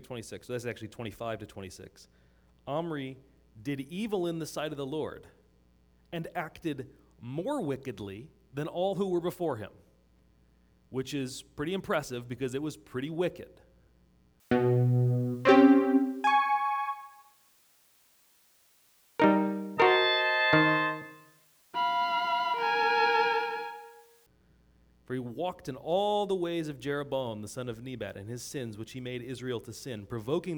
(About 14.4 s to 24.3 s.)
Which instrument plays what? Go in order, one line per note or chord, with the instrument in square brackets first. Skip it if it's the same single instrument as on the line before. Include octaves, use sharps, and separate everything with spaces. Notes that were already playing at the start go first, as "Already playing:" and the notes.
[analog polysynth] B2
C4 C#4 G4
G#5 C#6
[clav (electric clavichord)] G3 D#4 A#4
[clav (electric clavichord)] F#4 A#4 [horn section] C5 D#5 A5
[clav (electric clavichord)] D#3
[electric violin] F5 B5
A#4 G#5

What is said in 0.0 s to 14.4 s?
26. So that's actually 25 to 26. Omri did evil in the sight of the Lord and acted more wickedly than all who were before him, which is pretty impressive because it was pretty wicked.